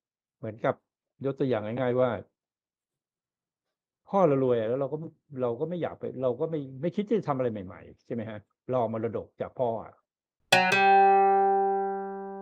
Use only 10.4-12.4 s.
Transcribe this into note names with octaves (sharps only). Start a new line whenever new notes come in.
F#3
G3